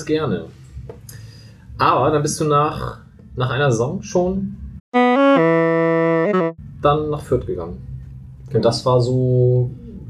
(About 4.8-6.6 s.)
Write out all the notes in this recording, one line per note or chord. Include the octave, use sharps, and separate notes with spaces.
B3
C#4
E3
G#3
F#3
E3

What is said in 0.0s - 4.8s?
gerne. Aber dann bist du nach, nach einer Saison schon